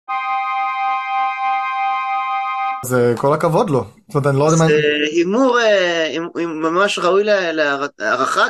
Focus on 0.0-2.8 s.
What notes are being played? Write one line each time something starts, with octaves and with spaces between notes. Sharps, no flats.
G5 C6 D#6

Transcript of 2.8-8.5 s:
זה כל הכבוד לו. זאת אומרת, אני לא יודע מה... זה הימור אה, הימ- הימ- ממש ראוי לה- להערכה,